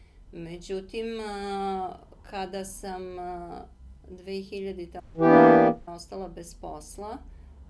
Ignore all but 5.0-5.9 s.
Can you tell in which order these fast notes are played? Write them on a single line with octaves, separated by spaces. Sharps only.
E3 G4 B3 D4 A#3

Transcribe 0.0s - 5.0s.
Međutim, kada sam 2000.